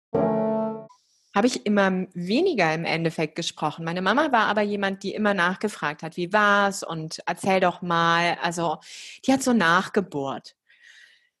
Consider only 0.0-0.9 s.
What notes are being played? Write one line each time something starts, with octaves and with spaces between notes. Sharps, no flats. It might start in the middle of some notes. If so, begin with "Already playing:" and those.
D3 F3 A3 C#4 A#4